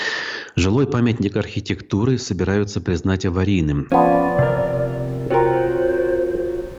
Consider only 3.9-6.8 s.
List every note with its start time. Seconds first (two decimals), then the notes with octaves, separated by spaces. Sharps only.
3.92 F3 B3 C#4 D5
4.39 C3 A#4
5.31 C4 F4 F#4 A#4 C5 C#5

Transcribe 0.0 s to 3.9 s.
Жилой памятник архитектуры собираются признать аварийным.